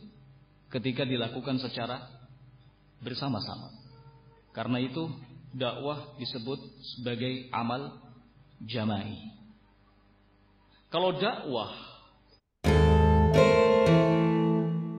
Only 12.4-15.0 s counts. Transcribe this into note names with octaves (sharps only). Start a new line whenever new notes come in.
D#2 G#2 A4
A3 A#4 C5
E3 A3